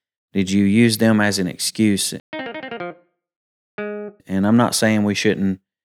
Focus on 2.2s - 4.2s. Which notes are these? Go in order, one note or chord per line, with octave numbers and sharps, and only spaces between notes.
D#4
C4
A#3
D#4
C4
A#3
F3
G#3